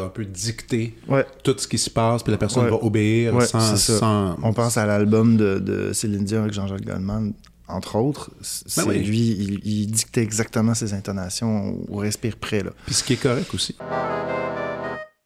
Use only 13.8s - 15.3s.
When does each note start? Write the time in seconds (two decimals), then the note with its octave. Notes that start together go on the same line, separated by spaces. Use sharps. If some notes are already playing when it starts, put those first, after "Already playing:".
Already playing: E2 C3 E3 G#3
13.91 G4
14.03 A4
14.09 G#4
14.28 C5
14.56 D5
14.83 D#5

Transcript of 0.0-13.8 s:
va un peu dicter Ouais, tout ce qui se passe, puis la personne Ouais. va obéir Ouais, sans- on pense à l'album de, de Céline Dion avec Jean-Jacques Goldman, entre autres. C'est Ben oui. lui, il, il dictait exactement ses intonations au respire près, là. Puis ce qui est correct aussi.